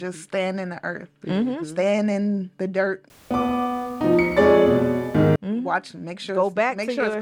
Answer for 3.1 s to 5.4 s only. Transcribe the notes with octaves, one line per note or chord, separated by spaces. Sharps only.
B3 D6
F3 D#4
C#7
F2 G#3 G#4 C#5 D5 A6
B2
G#2 D#3